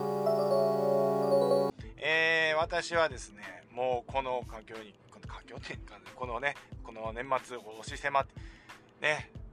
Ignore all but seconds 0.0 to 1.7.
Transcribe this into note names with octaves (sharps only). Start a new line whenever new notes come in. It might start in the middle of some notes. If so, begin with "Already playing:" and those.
Already playing: C#3 G3 C#4 F#4 D5
E5
D5
C#5
D5
C#5
B4
C#5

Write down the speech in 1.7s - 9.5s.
えー、私はですね、もうこの環境に、この環境っていうか、このね、この年末を押し迫って、ね、